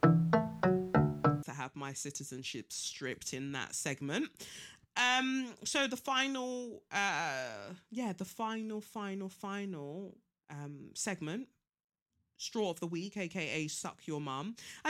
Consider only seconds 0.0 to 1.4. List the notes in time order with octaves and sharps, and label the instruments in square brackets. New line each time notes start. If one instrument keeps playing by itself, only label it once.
[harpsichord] D3 [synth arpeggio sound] E3
[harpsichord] A3
F#3
D2
D3